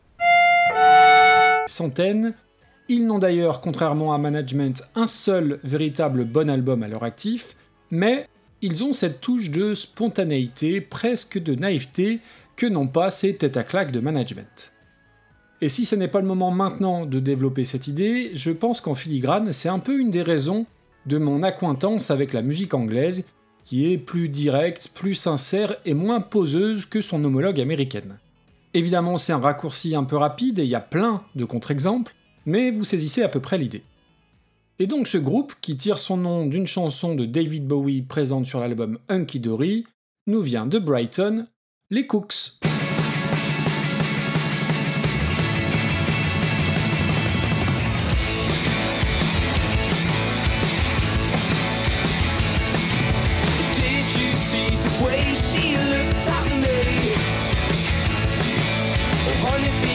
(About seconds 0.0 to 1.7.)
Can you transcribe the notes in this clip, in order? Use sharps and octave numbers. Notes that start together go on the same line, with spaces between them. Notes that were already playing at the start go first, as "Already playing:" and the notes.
F5
A4 F#5